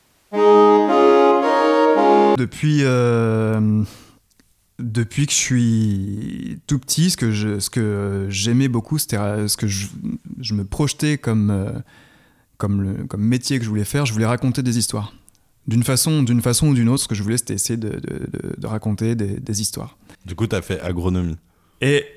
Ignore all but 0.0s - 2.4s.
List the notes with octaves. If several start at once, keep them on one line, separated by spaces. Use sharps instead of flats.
G#3 D#4 G#4
C#4 F4 G#4
D#4 A#4 C#5
G#3 C#4 F4